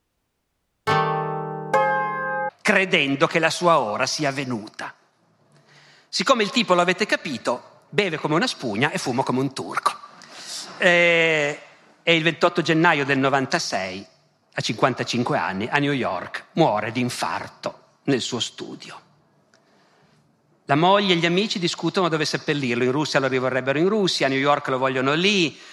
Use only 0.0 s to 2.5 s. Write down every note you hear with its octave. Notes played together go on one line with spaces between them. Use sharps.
D#3 G3 A3
G#4 C5